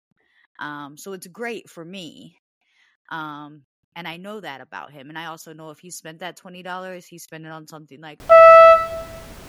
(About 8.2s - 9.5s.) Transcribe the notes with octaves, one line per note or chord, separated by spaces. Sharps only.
E5